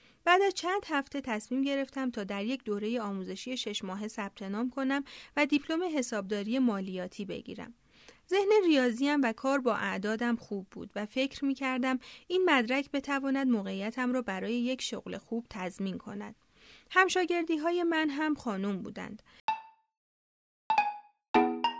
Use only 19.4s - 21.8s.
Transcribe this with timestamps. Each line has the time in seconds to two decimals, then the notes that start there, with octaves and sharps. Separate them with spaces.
19.48 A5
20.70 A5
20.78 G#5
21.34 B3 E4 G#4 A5
21.64 A#5